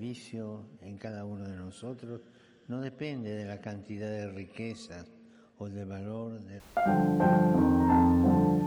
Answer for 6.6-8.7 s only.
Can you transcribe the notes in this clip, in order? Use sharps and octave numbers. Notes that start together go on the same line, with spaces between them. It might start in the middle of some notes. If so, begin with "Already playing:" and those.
F5
G2 D3 F3 G5
G2 D3 F3 G5
F2 D#3
A#5
F2 D#3 A5
G2 D3 F3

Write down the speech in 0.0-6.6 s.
vicio en cada uno de nosotros no depende de la cantidad de riquezas o del valor de